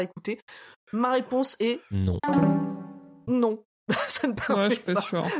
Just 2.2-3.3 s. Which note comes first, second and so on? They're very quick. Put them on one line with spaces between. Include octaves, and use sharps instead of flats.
D4 F#3 C#4 E3 G3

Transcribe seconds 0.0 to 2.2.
à écouter. Ma réponse est Non.